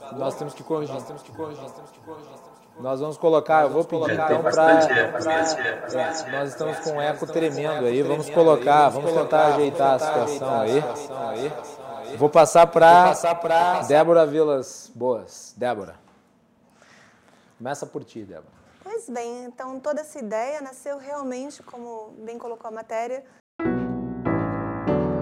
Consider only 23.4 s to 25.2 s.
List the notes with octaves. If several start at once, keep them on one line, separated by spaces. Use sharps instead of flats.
E4
C2 B2 F#3 B3 F#4
A1 G2 E3 E4
E2 D3 F#3 D4